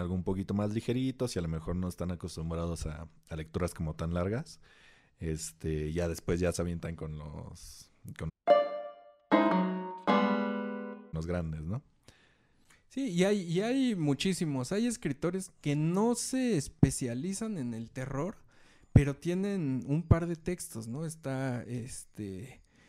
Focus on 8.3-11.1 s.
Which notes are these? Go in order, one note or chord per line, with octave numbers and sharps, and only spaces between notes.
D5 F5
G#3 D#4 E4 C5
F#3
G3 G#3 B3